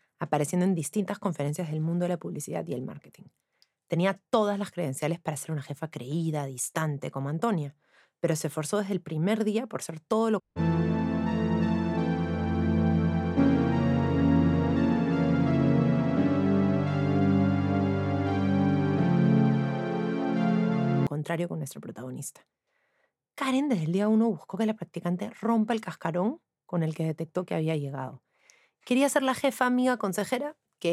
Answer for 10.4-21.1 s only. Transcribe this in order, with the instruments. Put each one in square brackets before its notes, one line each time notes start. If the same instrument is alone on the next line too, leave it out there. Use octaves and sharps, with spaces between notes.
[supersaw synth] F2 E3 A3 A5
A#5
A5
G5
F2 C#3 E3 A#3 C#4 G5
A#5
A5
F5
E5
G2 D3 G3 C#4
F5
G5
C#3 F3 A3
F5
F5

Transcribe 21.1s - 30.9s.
contrario con nuestro protagonista. Karen desde el día uno buscó que la practicante rompa el cascarón con el que detectó que había llegado. Quería ser la jefa amiga consejera que